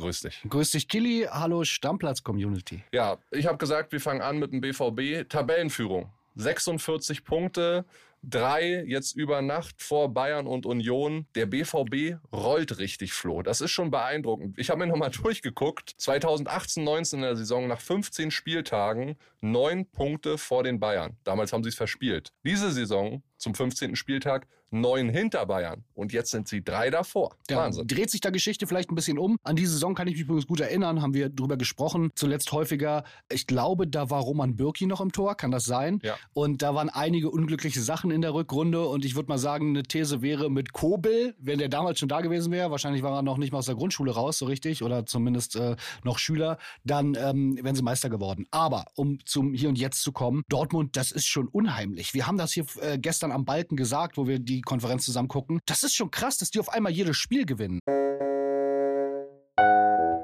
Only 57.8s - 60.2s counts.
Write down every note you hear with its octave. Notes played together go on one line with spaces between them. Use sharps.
C#3
C#3
G#2 F#5
E2